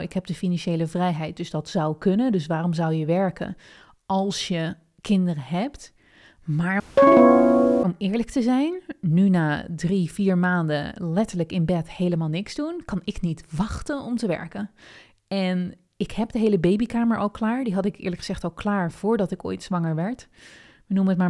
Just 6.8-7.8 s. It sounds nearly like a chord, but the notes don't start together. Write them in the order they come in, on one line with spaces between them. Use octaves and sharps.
C#5 C#4 E4 F4 B3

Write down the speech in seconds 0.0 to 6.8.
ik heb de financiële vrijheid, dus dat zou kunnen. Dus waarom zou je werken als je kinderen hebt? Maar